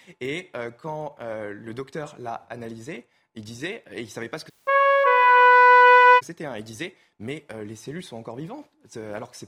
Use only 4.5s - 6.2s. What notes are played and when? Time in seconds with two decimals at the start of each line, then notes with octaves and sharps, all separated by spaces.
4.68 C#5
5.06 B4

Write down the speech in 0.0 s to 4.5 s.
et euh, quand le docteur l'a analysé, il disait, et il savait pas ce que